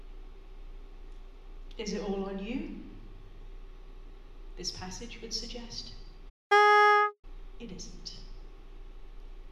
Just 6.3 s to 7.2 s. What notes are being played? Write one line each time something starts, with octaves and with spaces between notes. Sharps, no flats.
G#4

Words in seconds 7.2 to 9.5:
it isn't.